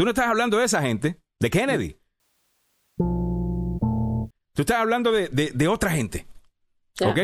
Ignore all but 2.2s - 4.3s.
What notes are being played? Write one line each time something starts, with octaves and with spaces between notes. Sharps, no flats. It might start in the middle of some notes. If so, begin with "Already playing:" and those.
B1 F3
E1 A#2 A3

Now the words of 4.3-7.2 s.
Tú estás hablando de, de, otra gente. ¿Ok?